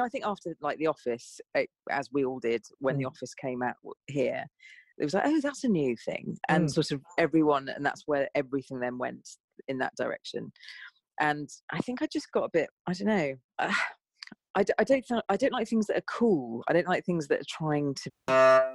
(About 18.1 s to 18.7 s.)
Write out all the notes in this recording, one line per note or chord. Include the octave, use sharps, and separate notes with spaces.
C3